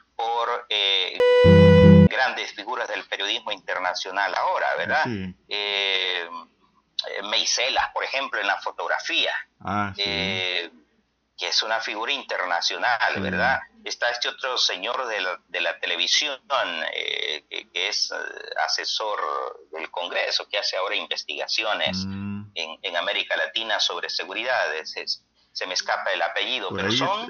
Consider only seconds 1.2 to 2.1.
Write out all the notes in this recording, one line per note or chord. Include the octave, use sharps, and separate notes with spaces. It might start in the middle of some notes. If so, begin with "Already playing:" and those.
Already playing: B4
F#2 E3 G3
F#2 E3 G3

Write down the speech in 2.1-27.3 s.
grandes figuras del periodismo internacional ahora, ¿verdad? Sí. Eh, Meiselas, por ejemplo, en la fotografía, Ah, sí. eh, que es una figura internacional, Sí. ¿verdad? Está este otro señor de la, de la televisión, eh, que, que es asesor del Congreso, que hace ahora investigaciones Mm, en, en América Latina sobre seguridad. es- es- se me escapa el apellido, por pero ahí son,